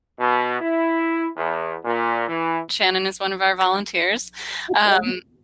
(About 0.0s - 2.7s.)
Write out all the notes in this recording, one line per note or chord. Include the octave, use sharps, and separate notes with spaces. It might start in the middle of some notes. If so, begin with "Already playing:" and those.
B2
E4
E2
A#2
E3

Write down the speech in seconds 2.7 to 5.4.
Shannon is one of our volunteers. Um,